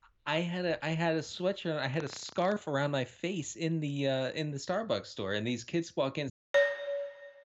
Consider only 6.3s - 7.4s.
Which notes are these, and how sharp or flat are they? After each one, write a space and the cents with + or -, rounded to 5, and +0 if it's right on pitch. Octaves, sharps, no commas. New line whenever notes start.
C#5 +35